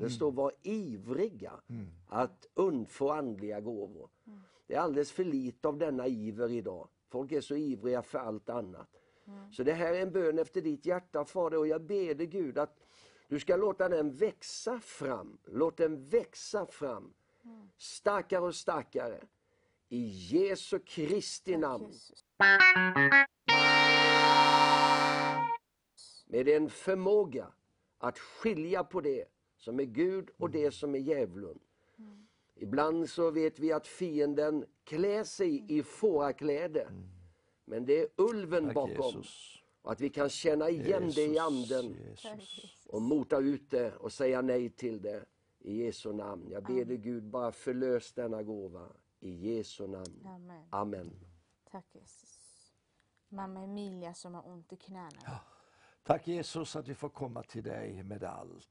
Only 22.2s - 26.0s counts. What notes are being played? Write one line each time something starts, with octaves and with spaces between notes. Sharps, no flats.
G3
F#4
F#3
C#3
C#4
D3 C4 A#4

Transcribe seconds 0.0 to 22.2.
Det står var ivriga att undfå andliga gåvor. Det är alldeles för lite av denna iver idag. Folk är så ivriga för allt annat. Så det här är en bön efter ditt hjärta Fader och jag ber dig Gud att du ska låta den växa fram. Låt den växa fram. Starkare och starkare. I Jesu Kristi namn.